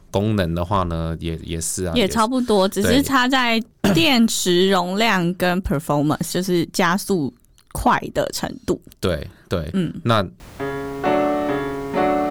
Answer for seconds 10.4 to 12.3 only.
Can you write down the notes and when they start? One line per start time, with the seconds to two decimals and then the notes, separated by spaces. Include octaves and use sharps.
10.60 C#3
11.04 F#3 A3 D4 F#4
11.49 C#3
11.94 F#3 A3 D4 F#4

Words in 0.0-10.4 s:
功能的话呢，也也是啊，也差不多，只是差在 电池容量跟 performance，就是加速 快的程度。对对，嗯，那